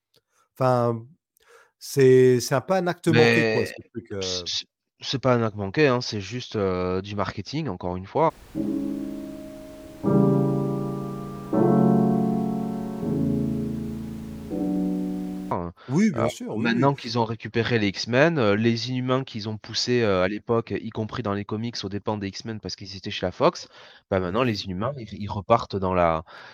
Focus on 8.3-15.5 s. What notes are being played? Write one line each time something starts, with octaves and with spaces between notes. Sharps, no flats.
D#3 G#3 C#4 E4
C#3 E3 G3 A#3
C#3 F#3 A3 C#4 F4
E2 C#3 E3 A3 C#4
F#3 B3 D4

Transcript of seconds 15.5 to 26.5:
hein. Oui, bien Euh, sûr. oui, oui. maintenant qu'ils ont récupéré les X-Men, euh, les Inhumains qu'ils ont poussés à l'époque, y compris dans les comics, aux dépens des X-Men parce qu'ils étaient chez la Fox, bah maintenant les Inhumains, ils, ils repartent dans la,